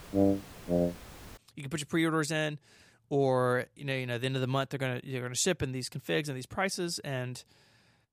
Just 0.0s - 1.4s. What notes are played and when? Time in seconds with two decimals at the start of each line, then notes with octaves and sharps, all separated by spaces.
0.14 G2
0.68 F2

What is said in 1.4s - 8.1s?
you can put your pre-orders in, or you know, you know, the end of the month they're gonna they're gonna ship in these configs and these prices, and